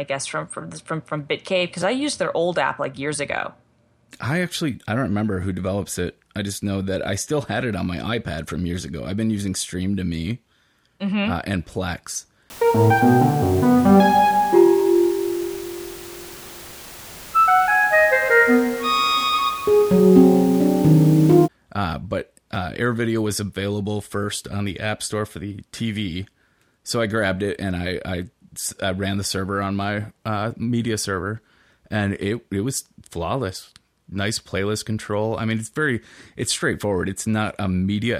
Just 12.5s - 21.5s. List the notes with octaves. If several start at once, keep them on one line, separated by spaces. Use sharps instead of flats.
A#4
A2
G5
B2
D3
F#2
B3
G3
G#5
F4 G4 A#5
E6
F#5
G#5
D#5
C5
A#4
B3
C#6 D#6
G#4
F#3
C4
D4
D#3
F4